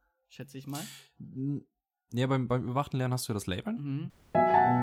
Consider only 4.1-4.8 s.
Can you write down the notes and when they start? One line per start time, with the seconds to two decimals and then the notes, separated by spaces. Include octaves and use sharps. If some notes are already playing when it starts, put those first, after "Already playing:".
4.35 F#3 E5 G#5
4.50 G#5
4.54 F#5 A5
4.64 B2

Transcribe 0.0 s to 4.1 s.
Schätze ich mal. Ja, beim, beim überwachten Lernen hast du ja das Labeln. Mhm.